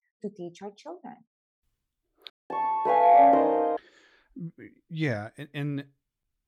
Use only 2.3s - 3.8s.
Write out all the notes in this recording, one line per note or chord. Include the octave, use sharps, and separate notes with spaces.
A5 C#6
A3 B4 F5 G#5
C#4 D5
D#4 A#4 C5 D#5